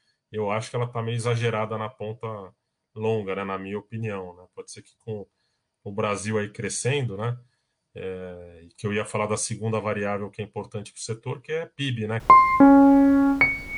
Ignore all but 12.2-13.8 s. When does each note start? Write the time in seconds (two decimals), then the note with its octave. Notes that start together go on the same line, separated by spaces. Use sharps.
12.30 C6
12.60 C#4
13.41 C#7